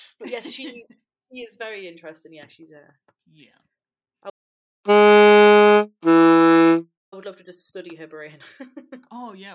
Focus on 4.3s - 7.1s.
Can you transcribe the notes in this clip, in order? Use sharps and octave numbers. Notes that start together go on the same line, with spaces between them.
G#3
E3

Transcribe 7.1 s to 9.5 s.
would love to just study her brain. oh, yeah,